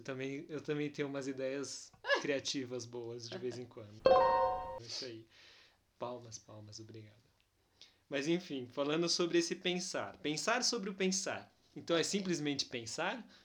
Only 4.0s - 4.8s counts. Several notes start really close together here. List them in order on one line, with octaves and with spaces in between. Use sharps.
C5 F#5 C6 A#5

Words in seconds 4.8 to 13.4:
É isso aí. Palmas, palmas, obrigado. Mas enfim, falando sobre esse pensar. Pensar sobre o pensar. Então é simplesmente pensar,